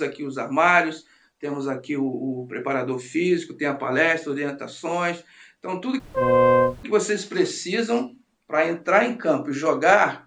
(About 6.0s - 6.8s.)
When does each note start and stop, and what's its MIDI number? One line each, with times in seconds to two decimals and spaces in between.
6.17 6.66 47
6.17 6.66 72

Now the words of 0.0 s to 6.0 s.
aqui os armários, temos aqui o, o, preparador físico, tem a palestra, orientações. Então, tudo